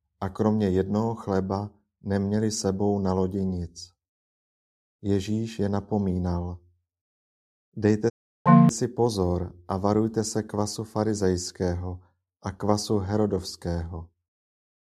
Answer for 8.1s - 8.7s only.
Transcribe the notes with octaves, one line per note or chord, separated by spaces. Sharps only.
D3 F3 A#3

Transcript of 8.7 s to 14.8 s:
si pozor a varujte se kvasu farizejského a kvasu herodovského.